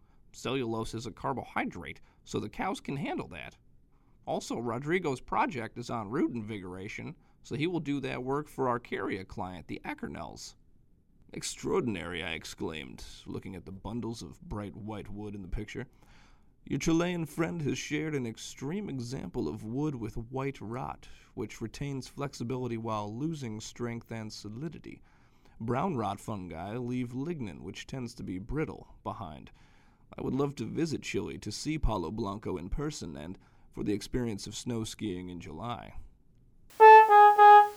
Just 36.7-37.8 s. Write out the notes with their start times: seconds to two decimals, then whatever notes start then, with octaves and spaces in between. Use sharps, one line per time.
36.81 A4
37.09 G#4
37.38 G#4